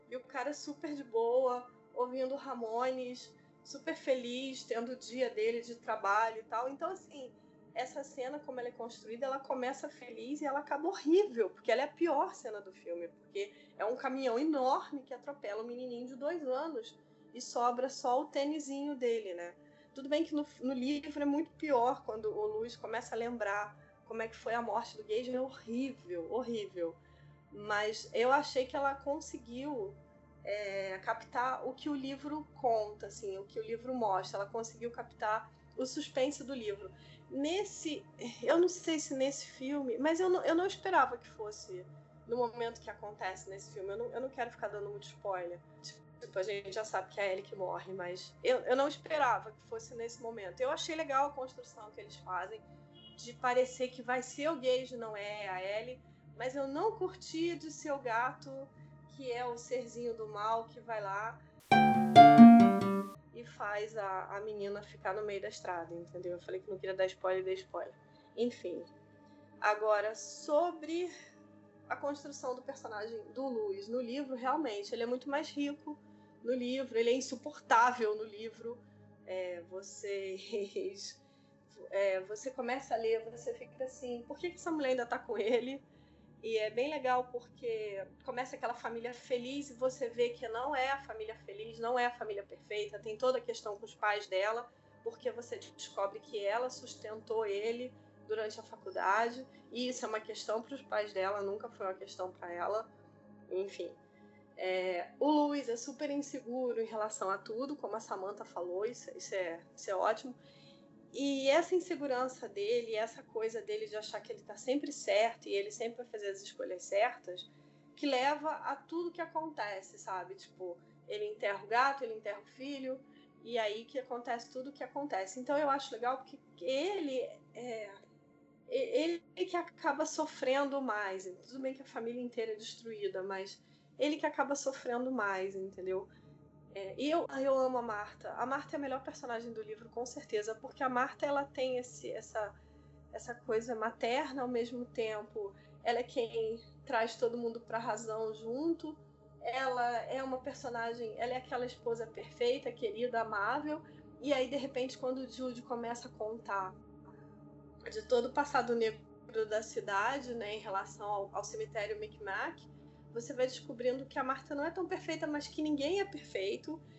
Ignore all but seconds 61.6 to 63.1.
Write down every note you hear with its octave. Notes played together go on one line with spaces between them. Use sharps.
D2 G5
D2
D3 F5
A#3
G3
G3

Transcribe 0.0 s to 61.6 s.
E o cara super de boa, ouvindo Ramones, super feliz, tendo o dia dele de trabalho e tal. Então, assim, essa cena, como ela é construída, ela começa feliz e ela acaba horrível, porque ela é a pior cena do filme, porque é um caminhão enorme que atropela um menininho de dois anos e sobra só o tênisinho dele, né? Tudo bem que no, no livro é muito pior quando o Luiz começa a lembrar como é que foi a morte do Gage, é horrível, horrível. Mas eu achei que ela conseguiu é, captar o que o livro conta, assim, o que o livro mostra. Ela conseguiu captar o suspense do livro. Nesse, eu não sei se nesse filme, mas eu não, eu não esperava que fosse no momento que acontece nesse filme. Eu não, eu não quero ficar dando muito spoiler. Tipo, a gente já sabe que é ele que morre, mas eu, eu não esperava que fosse nesse momento. Eu achei legal a construção que eles fazem de parecer que vai ser o Gage, não é a Ellie, mas eu não curti de ser o gato que é o serzinho do mal que vai lá